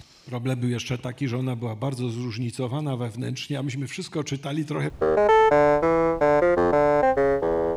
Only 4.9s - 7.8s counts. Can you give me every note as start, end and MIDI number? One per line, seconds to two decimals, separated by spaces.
5.01 5.12 39
5.17 5.26 56
5.29 5.50 69
5.51 5.77 50
5.82 6.13 52
6.21 6.41 50
6.42 6.53 53
6.57 6.67 41
6.73 7.02 50
7.03 7.11 60
7.17 7.36 49
7.42 7.73 40